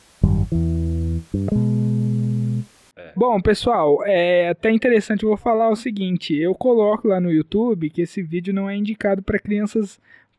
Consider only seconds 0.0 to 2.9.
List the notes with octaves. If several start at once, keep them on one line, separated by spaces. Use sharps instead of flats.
G#1 F#2 D#3 G3
E2 E3
G2
B2 G#3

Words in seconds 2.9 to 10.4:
Bom, pessoal, é até interessante, eu vou falar o seguinte, eu coloco lá no YouTube que esse vídeo não é indicado para crianças,